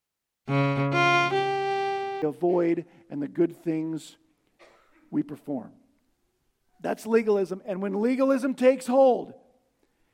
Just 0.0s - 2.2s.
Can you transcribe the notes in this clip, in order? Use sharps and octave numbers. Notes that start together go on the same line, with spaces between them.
C#3
F4
G4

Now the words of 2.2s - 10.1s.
avoid and the good things we perform. That's legalism. And when legalism takes hold,